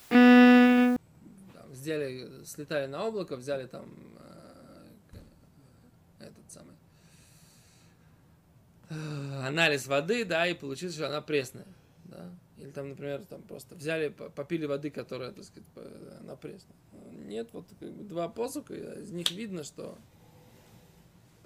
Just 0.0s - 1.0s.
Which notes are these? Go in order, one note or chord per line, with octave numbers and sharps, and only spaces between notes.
B3